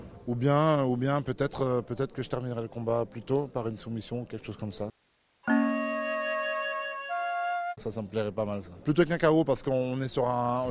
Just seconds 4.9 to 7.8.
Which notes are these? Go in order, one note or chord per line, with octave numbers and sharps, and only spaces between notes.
A#3 C#4 C#5 D#5
F5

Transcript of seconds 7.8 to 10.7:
Ça, ça me plairait pas mal. Ça. Plutôt qu'un KO parce qu'on est sur un.